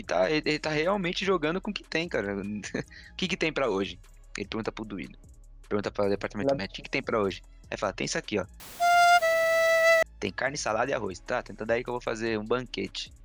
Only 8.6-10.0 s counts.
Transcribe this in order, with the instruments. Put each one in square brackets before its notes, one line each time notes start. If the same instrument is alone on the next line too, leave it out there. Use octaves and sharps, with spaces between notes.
[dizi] F5
E5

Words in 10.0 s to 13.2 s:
Tem carne, salada e arroz. Tá, tentando aí que eu vou fazer um banquete.